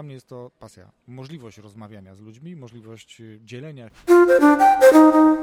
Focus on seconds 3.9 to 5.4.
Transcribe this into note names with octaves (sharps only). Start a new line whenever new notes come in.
F4
C5
D4
G5
C5
D#4
D#4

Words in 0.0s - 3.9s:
mnie jest to pasja. Możliwość rozmawiania z ludźmi, możliwość y, dzielenia